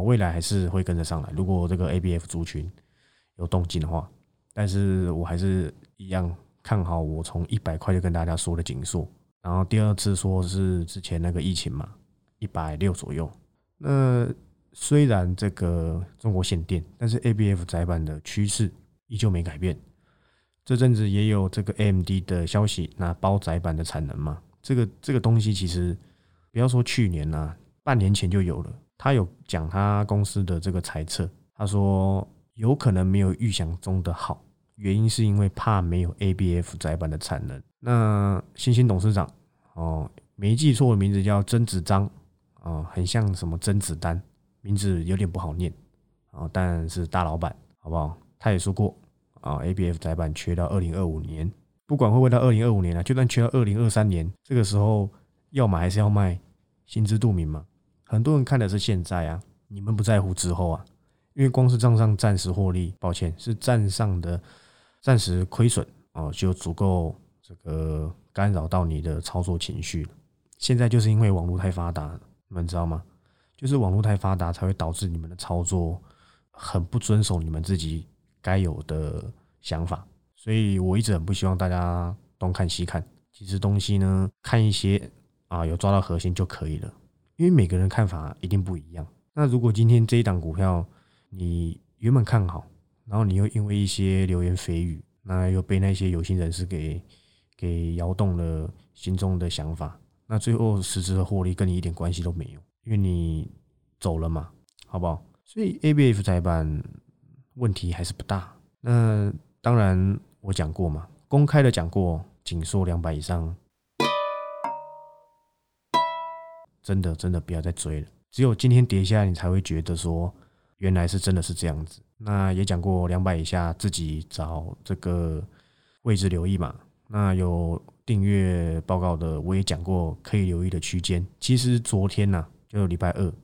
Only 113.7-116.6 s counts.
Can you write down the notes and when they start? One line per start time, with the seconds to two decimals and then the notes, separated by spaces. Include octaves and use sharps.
114.00 B4 D5 D#5
114.64 A#5
115.94 E5 B5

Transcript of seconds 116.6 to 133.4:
真的真的不要再追了。只有今天跌下来，你才会觉得说原来是真的是这样子。那也讲过两百以下自己找这个位置留意嘛。那有订阅报告的，我也讲过可以留意的区间。其实昨天呢，就礼拜二。